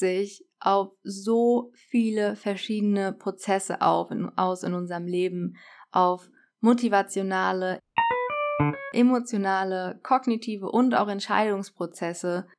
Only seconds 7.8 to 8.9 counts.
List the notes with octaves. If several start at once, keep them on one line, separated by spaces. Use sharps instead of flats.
A#5
B4
D5
D3
C#5